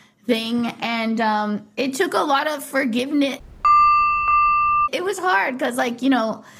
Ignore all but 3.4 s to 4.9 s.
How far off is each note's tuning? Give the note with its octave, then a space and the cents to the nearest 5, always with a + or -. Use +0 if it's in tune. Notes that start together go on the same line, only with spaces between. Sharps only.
D6 +20
D6 +20